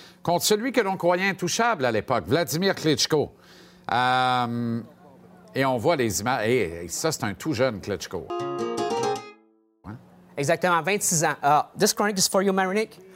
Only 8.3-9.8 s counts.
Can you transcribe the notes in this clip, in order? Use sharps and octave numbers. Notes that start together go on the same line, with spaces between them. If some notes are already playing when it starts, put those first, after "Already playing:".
Already playing: F4 G#4
C#3
F3 A#3
E2 F4 G#4
G4 A#4
C3 G3 C4
G#4 C5
G#4